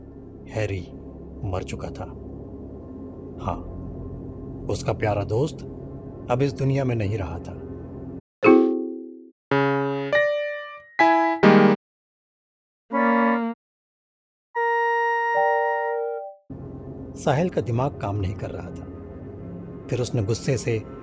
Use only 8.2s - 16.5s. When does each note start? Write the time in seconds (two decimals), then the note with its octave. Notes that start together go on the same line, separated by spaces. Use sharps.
8.43 C4 E4 F#4 G#4 A4 C5
9.51 C#3
10.13 D5 A#6
10.99 E4 G#5 B6
11.43 D#3 G3 G#3 A#3
12.93 A#3 C#4 D5 B5
14.56 A#4 A#5
15.35 D5 G5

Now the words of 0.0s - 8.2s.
हैरी मर चुका था। हाँ उसका प्यारा दोस्त अब इस दुनिया में नहीं रहा था।